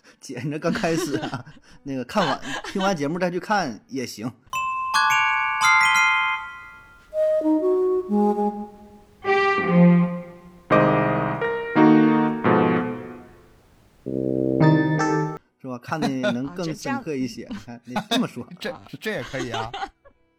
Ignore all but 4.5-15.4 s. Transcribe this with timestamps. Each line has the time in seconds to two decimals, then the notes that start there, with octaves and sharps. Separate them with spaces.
4.53 C6 E7
4.94 A5 C#6 D6 F#6 G#6
5.10 C#7 D7 F7
5.61 A5 C6 D#6 F6 C7
5.81 B6 D#7 G7
5.95 F6 C7 D#7
7.14 D#5
7.43 D#4
7.61 F#4
8.08 G#3
8.36 G#3
9.27 G4
9.67 F3
10.70 C2 D#3 G#3 C5 D#5 D6
11.41 A#4 A#6
11.75 D#3 A#3 D#4 F#4 A4
12.44 G#2 B2 F3 A4
14.06 C2
14.60 D#3 D#4 A6
14.98 D#3 G4 A4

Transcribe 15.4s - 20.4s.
是吧？看的能更深刻一些。你看，你这么说， 这这也可以啊。